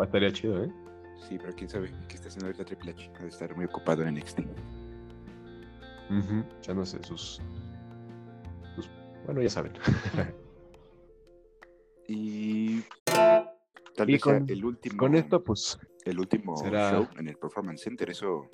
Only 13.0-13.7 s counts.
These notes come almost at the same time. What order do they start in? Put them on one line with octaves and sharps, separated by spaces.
E3 F3 A3